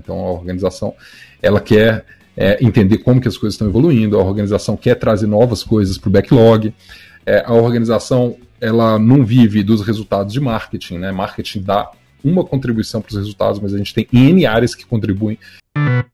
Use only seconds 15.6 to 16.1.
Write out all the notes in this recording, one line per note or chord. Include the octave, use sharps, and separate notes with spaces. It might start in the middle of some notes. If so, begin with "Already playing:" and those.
D3
B2